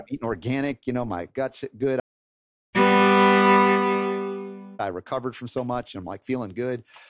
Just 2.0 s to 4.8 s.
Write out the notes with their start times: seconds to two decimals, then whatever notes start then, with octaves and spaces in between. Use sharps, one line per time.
2.75 G3 B3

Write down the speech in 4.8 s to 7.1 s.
I recovered from so much and I'm like feeling good.